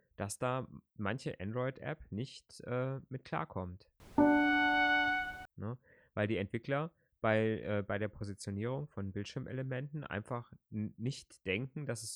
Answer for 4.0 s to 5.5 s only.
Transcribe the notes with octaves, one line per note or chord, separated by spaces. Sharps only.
D4 F#5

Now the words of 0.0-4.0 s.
dass da manche Android-App nicht äh, mit klarkommt.